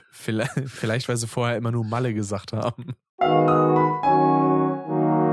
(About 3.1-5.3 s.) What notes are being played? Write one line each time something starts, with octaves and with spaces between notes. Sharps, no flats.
D#3 G#3 B3 F#4 F5
D#6
B5
D#3 F#3 C#4 F#4 G#5
D#3 F#3 A#3 D#4 F#4